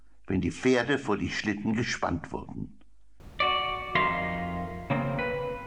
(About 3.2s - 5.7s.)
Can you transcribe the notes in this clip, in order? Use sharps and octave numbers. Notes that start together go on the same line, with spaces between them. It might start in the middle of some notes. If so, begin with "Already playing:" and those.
F#4 D5
F2 D#4 A#4 E5 F5 C6
C#3 A#3 C4
B4